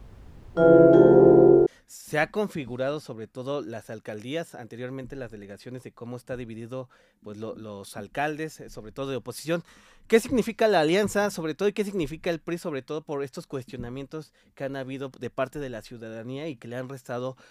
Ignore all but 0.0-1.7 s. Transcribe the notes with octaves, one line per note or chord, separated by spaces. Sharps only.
C#3 E3 F3 E4 F4
D2 F4 G4 A4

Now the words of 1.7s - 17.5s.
Se ha configurado sobre todo las alcaldías, anteriormente las delegaciones de cómo está dividido pues los alcaldes, eh, sobre todo de oposición. ¿Qué significa la alianza, sobre todo, y qué significa el PRI, sobre todo por estos cuestionamientos que han habido de parte de la ciudadanía y que le han restado